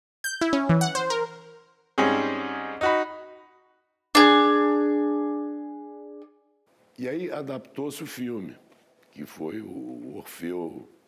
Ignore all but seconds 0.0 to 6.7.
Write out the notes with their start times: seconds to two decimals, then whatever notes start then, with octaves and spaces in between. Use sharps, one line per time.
0.24 G6
0.41 E4
0.53 C#4
0.69 E3
0.81 F#5
0.95 C5
1.10 A#4
1.98 G#2 G3 C4 C#4 G#4
2.81 D#4 F#4 B5
4.15 D4 G#4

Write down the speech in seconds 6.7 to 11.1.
E aí adaptou-se o filme, que foi o Orfeu